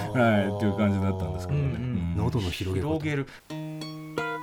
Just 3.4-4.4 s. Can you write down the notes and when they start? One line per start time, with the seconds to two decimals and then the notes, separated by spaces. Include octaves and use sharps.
3.50 D#3
3.81 C#6
4.18 A#4 B4 F5 F6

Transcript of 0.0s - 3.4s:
はいっていう感じだったんですけどね、喉の広げる。